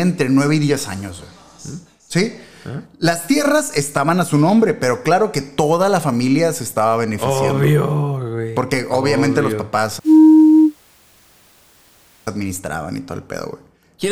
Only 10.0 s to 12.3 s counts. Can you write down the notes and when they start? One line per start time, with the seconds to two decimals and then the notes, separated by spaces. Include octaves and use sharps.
10.06 D#4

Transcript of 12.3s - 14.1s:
administraban y todo el pedo, güey. ¿Quién